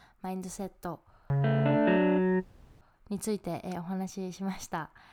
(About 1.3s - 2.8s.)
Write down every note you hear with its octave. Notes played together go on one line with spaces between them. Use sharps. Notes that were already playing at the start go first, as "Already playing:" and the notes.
Already playing: C#3
A3
D4
F#3